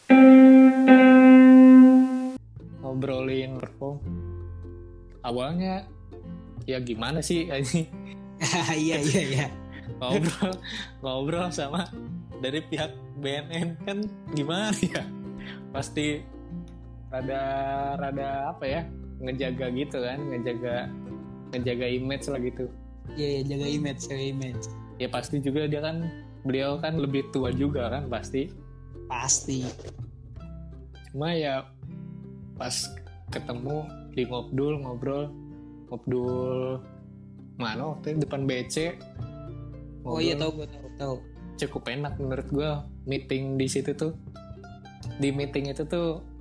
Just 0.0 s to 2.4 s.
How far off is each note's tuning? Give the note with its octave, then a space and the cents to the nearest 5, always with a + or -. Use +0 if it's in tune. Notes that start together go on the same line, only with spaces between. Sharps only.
C4 +5
C4 -20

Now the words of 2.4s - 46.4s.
ngobrolin perform awalnya ya gimana sih ini iya iya iya. Ngobrol ngobrol sama dari pihak BNN kan gimana ya? Pasti rada rada apa ya ngejaga gitu kan ngejaga ngejaga image lah gitu. Iya iya jaga image jaga image. Ya pasti juga dia kan beliau kan lebih tua juga kan pasti. Pasti. Cuma ya pas ketemu di ngobdul ngobrol. Ngobdul mana waktu itu? Depan BC oh iya Ngobrol. tahu gue tahu tahu. Cukup enak menurut gue meeting di situ tuh. Di meeting itu tuh